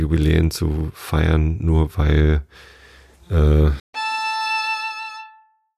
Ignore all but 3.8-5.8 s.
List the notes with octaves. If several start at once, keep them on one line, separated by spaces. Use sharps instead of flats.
A5 E6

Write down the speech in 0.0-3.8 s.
Jubiläen zu feiern, nur weil äh,